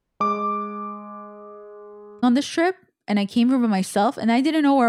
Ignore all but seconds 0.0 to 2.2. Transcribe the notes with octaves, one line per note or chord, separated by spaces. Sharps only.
G#3 D6